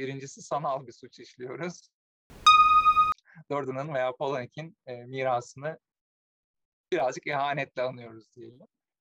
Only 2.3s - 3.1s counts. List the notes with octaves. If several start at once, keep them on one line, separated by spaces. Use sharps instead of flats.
D#6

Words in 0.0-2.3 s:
Birincisi sanal bir suç işliyoruz.